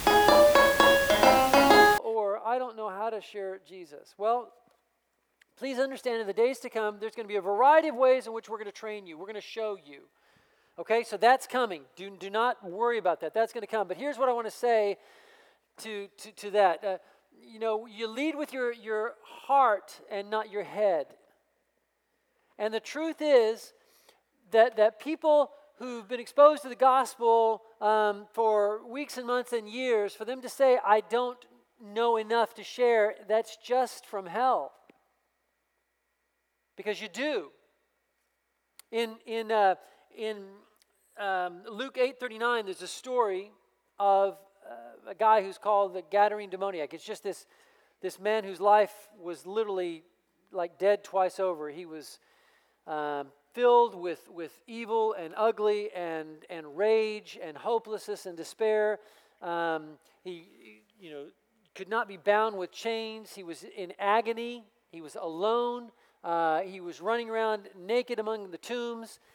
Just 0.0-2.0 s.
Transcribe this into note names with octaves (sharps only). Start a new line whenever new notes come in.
G#4
D5
C#5
C#5
G#3
C4
C#4
G#4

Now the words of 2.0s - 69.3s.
or I don't know how to share Jesus. Well, please understand in the days to come, there's going to be a variety of ways in which we're going to train you. We're going to show you. Okay, so that's coming. Do, do not worry about that. That's going to come. But here's what I want to say to, to, to that. Uh, you know, you lead with your, your heart and not your head. And the truth is that, that people who've been exposed to the gospel um, for weeks and months and years, for them to say, I don't know enough to share, that's just from hell because you do. In, in, uh, in um, Luke 8.39, there's a story of uh, a guy who's called the Gadarene demoniac. It's just this, this man whose life was literally like dead twice over. He was um, filled with, with evil and ugly and, and rage and hopelessness and despair. Um, he, you know, could not be bound with chains. He was in agony. He was alone. Uh, he was running around naked among the tombs,